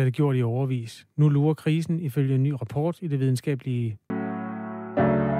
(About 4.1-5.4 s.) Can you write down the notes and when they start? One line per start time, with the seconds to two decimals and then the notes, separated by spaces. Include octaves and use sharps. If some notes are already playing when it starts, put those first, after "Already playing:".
Already playing: A2 F#3 A3 C#4 F#4
4.97 D2 C#3 F#3 A3 D4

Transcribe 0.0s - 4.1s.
det gjort i overvis. Nu lurer krisen ifølge en ny rapport i det videnskabelige